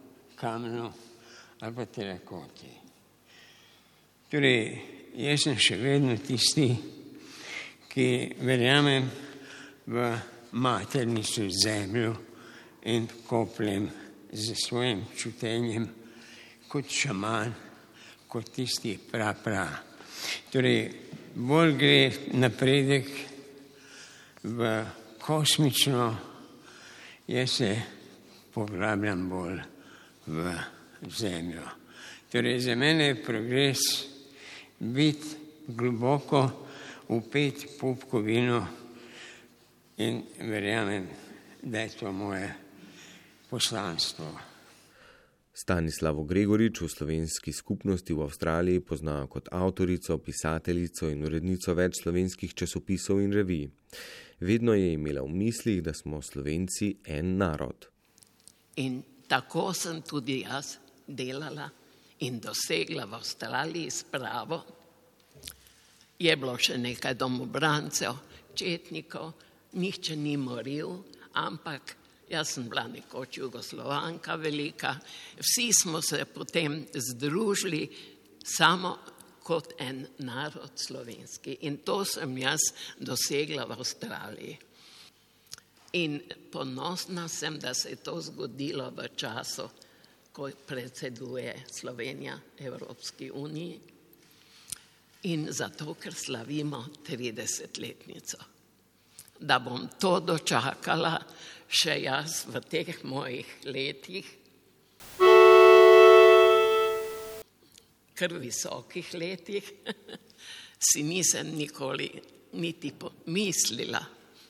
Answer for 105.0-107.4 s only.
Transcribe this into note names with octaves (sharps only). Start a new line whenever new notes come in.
F#4 A4 E5